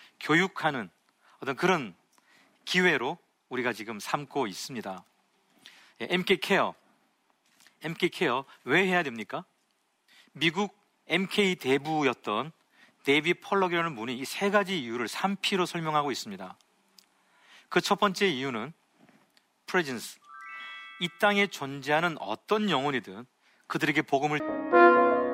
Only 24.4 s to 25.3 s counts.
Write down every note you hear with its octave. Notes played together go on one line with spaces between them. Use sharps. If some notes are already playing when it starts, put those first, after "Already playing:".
Already playing: D#4 D#5
C#4 C#5
B3 F4 B4
C#4 C#5
D#5